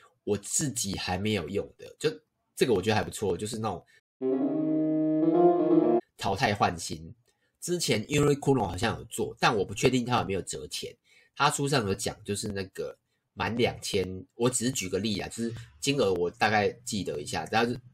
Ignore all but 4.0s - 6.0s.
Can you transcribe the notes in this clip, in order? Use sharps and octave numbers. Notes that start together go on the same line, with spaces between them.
C3
C#3
D#3
E3
F3
D#3
E3
A#2